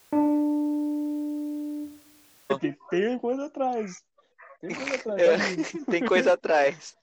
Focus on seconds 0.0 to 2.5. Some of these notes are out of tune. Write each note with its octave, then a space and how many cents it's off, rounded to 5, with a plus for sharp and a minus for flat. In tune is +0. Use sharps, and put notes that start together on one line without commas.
D4 +15